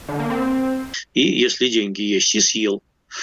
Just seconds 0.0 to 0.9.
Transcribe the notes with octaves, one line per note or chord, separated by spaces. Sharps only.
D3
A#3
C4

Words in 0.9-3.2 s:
и если деньги есть, и съел.